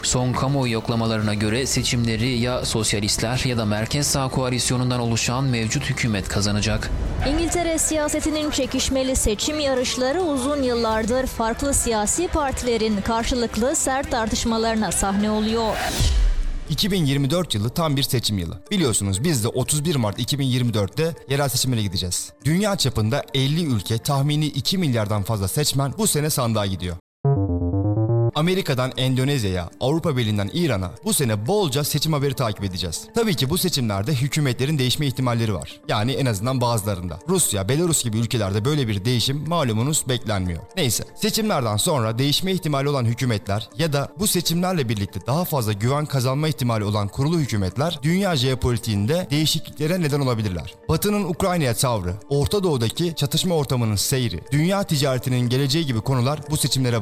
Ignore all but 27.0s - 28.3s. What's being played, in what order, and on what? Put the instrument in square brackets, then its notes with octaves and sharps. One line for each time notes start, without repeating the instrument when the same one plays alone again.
[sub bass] C#3
G2
F2
F2
G2
G#2
A2
A#2